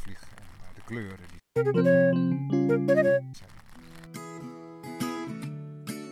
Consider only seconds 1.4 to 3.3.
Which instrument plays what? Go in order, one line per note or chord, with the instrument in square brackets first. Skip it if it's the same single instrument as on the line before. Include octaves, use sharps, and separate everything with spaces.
[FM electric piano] C3 [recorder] A#4
[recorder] G#4
[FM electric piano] F3 [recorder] A#4
[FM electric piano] C4
[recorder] C#5
[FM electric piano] C3
F3 C4
C#3
G3 C#4 F4
[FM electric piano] C#3 [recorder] A#4
[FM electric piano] G3 C#4 F4 [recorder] C#5
[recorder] D#5
[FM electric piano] C3 [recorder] C#5